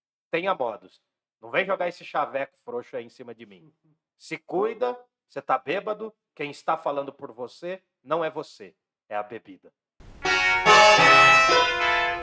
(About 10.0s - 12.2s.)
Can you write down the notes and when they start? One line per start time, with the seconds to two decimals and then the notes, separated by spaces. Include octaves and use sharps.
10.25 C#4 F#4 A#4
10.66 G#3 B3 F#4 C#5 D5
10.97 C3 E3 B3 C4 E5
11.49 F4 B4
11.80 E4 G#4 A4